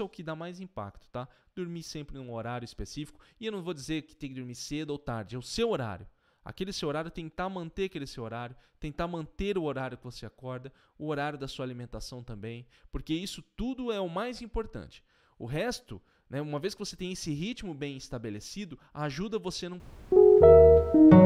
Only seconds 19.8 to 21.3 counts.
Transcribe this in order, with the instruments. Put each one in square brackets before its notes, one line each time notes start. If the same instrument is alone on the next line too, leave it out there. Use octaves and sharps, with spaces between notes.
[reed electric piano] F#4 G#4
D#2 A#4 E5
D#4
[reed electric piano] G#2 [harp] F#3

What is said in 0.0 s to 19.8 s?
o que dá mais impacto, tá? Dormir sempre num horário específico. E eu não vou dizer que tem que dormir cedo ou tarde, é o seu horário. Aquele seu horário, tentar manter aquele seu horário, tentar manter o horário que você acorda, o horário da sua alimentação também, porque isso tudo é o mais importante. O resto, né, uma vez que você tem esse ritmo bem estabelecido, ajuda você num